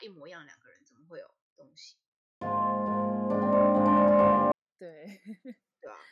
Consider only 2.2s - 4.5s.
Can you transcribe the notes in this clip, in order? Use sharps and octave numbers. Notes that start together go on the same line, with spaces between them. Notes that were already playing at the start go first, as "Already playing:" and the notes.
G#2 F3 A#3 F4
G#2 F3 A#3
G#2 F3 G#3 D4
C4
D4
G#2 F3 G#3 C4
D4
D#4
F4
G2 D3 G3 A#3 D4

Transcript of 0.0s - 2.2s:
一模一样两个人怎么会有东西？